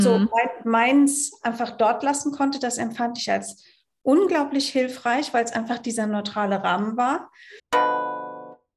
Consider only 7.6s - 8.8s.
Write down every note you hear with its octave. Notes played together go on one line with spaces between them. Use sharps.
B2 D3 F3 B4